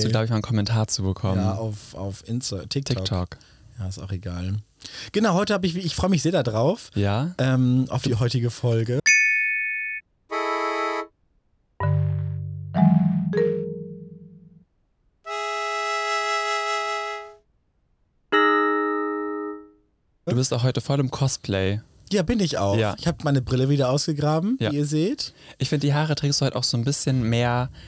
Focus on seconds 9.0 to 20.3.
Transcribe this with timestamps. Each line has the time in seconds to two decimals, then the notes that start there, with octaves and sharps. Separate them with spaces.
9.06 A6 C#7 D#7
10.31 E4 G#4 A4 D#5 B5 C#6
11.80 G2 D3
12.75 D#3 E3 F#3 G#3
13.33 G#4 A#4
15.27 G#4 E5
18.32 D#4 G#4 E6 A#6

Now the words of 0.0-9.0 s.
du, glaube ich, mal einen Kommentar zu bekommen. Ja, auf, auf Insta, TikTok. TikTok. Ja, ist auch egal. Genau, heute habe ich, ich freue mich sehr darauf. Ja? Ähm, auf die heutige Folge.